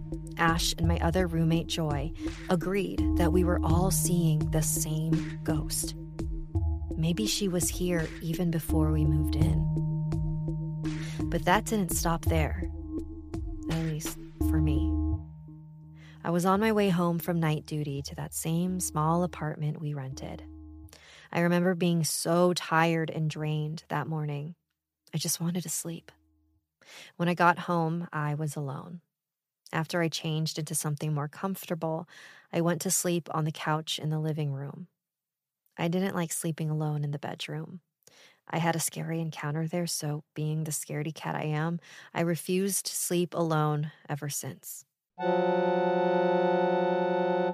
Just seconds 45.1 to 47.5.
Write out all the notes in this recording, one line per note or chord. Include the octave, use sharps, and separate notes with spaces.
F3 F#3 F#5 A5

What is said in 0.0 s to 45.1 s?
Ash and my other roommate, Joy, agreed that we were all seeing the same ghost. Maybe she was here even before we moved in. But that didn't stop there at least for me. I was on my way home from night duty to that same small apartment we rented. I remember being so tired and drained that morning. I just wanted to sleep. When I got home, I was alone. After I changed into something more comfortable, I went to sleep on the couch in the living room. I didn't like sleeping alone in the bedroom. I had a scary encounter there, so being the scaredy cat I am, I refused to sleep alone ever since.